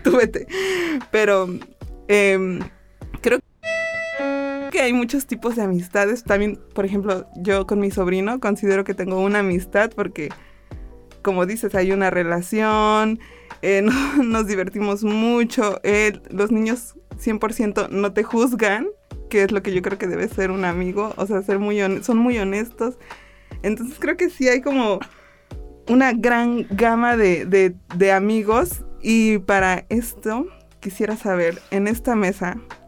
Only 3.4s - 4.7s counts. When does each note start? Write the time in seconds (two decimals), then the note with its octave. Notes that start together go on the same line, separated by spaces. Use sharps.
3.65 E5
4.15 C#4